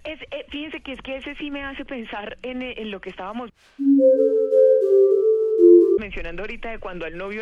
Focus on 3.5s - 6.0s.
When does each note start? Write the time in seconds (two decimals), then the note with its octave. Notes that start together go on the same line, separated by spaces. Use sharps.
3.79 C#4
3.98 C5
4.17 A4
4.51 C5
4.81 G4
5.10 A4
5.58 F4
5.80 G4